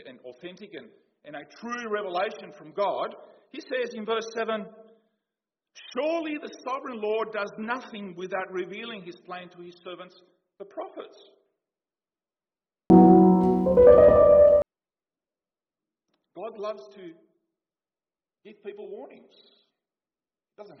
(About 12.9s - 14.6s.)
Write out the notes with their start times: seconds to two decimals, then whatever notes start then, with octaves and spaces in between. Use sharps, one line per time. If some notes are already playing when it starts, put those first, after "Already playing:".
Already playing: F#3 B3 E4
13.66 C5
13.77 B4
13.87 D5
13.98 D#5
14.08 D5